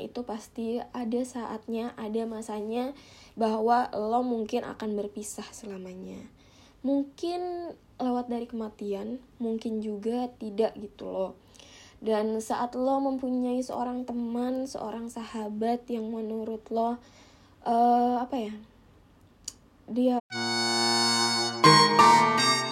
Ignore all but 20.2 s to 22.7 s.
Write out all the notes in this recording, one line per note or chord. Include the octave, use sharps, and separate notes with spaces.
A#2 F#5
D#3 G#3 A#4 C6 C#6
A#2 A3 D#4 A#5 D6
C3 A#5